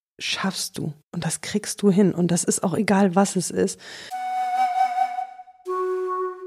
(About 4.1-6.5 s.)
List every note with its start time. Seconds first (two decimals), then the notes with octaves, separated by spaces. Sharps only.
4.11 F#5
5.67 F#4